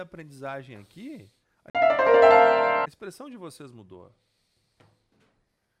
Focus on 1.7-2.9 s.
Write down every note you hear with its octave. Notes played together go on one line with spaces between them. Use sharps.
F5
E5
D5
C5
A#4
D5 F5
E5 G5
F5 A5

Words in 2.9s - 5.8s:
expressão de vocês mudou.